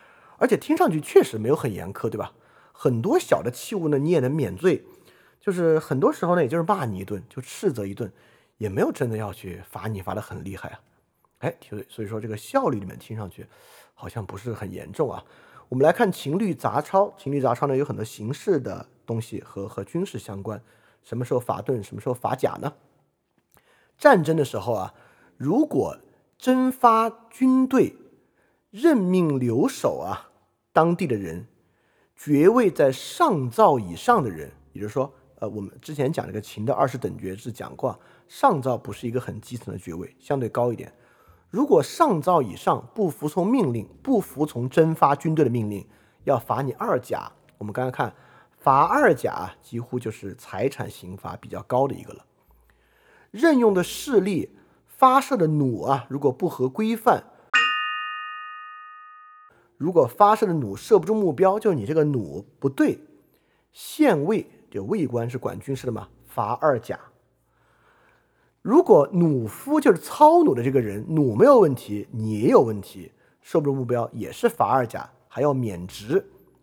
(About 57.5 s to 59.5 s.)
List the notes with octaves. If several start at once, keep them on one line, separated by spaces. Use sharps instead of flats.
D#6 F#6 A6 A#6 D#7 F7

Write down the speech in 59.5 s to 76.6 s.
如果发射的弩射不中目标，就是你这个弩不对。县尉就尉官是管军事的嘛，罚二甲。如果弩夫就是操弩的这个人，弩没有问题，你也有问题，射不中目标也是罚二甲，还要免职。